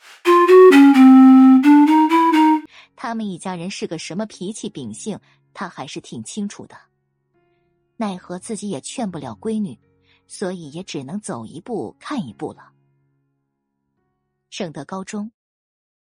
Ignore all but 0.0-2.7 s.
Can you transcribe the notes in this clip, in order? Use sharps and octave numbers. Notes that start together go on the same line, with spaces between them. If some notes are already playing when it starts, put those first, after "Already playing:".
F4
F#4
C#4
C4
D4
D#4
E4
D#4